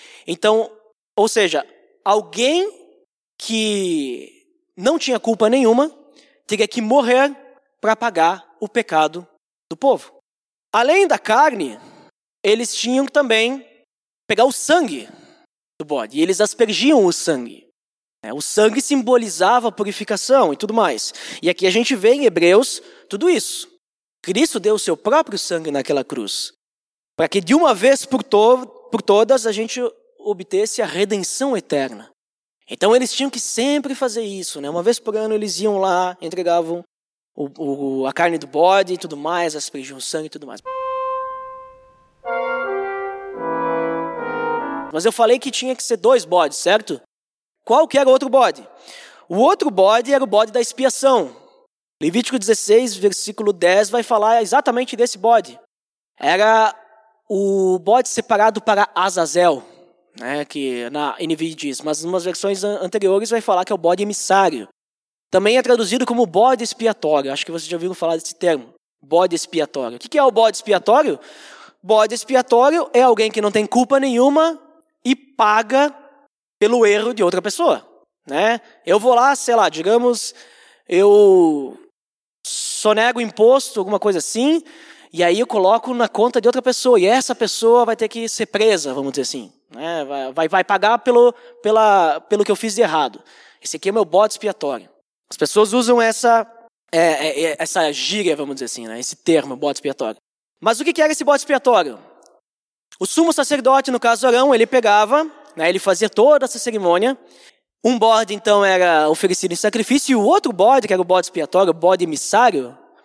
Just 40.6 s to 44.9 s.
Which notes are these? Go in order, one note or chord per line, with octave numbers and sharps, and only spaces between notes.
C5
B3 A#4 C5 C#5 F5
G4
E3 A#3 C#4 E4 B4
D#3 G#3 B3 C4 D#4 A#4
C#4 D4 E4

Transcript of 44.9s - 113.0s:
Mas eu falei que tinha que ser dois bodes, certo? Qual que era o outro bode? O outro bode era o bode da expiação. Levítico 16, versículo 10 vai falar exatamente desse bode. Era o bode separado para Azazel, né, que na NVI diz, mas em umas versões anteriores vai falar que é o bode emissário. Também é traduzido como bode expiatório. Acho que vocês já ouviram falar desse termo. Bode expiatório. O que é o bode expiatório? Bode expiatório é alguém que não tem culpa nenhuma e paga pelo erro de outra pessoa. Né? Eu vou lá, sei lá, digamos, eu sonego imposto, alguma coisa assim, e aí eu coloco na conta de outra pessoa, e essa pessoa vai ter que ser presa, vamos dizer assim. Né? Vai, vai pagar pelo, pela, pelo que eu fiz de errado. Esse aqui é meu bode expiatório. As pessoas usam essa, é, é, é, essa gíria, vamos dizer assim, né? esse termo, bode expiatório. Mas o que era esse bode expiatório? O sumo sacerdote, no caso Arão, ele pegava, né, ele fazia toda essa cerimônia. Um bode, então, era oferecido em sacrifício, e o outro bode, que era o bode expiatório, o bode emissário,